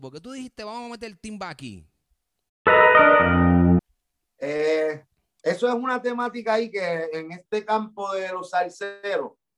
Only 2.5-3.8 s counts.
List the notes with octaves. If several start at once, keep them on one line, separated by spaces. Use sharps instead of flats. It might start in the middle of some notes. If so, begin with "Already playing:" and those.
A4 B4 D#5 A#5
D4 A#4 D#5
F2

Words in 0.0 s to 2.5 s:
Porque tú dijiste, vamos a meter el timba aquí.